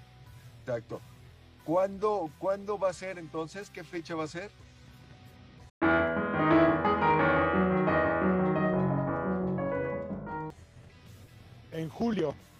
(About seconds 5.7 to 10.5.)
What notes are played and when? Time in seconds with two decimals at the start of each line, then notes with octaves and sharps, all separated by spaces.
5.82 E2 E4
5.99 E2
6.16 G#3
6.34 D#3
6.39 D#4
6.51 E2 E4
6.68 E2
6.85 G#3 G#4
7.01 D#3 A#4
7.19 E2 C#5
7.36 E2
7.53 F#3
7.70 D#3
7.87 E2 D#5
8.04 E2
8.22 F#3
8.39 D#3
8.56 F#3 D#5
8.73 F#1
8.90 C#3 D#5
9.07 E2
9.24 F#3
9.41 F#1
9.58 C#3 C#5
9.72 E2 B4
9.85 C#5
9.92 G#3
10.09 G#1
10.26 D#3 A#4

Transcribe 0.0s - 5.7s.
Exacto. ¿Cuándo, ¿Cuándo va a ser entonces? ¿Qué fecha va a ser?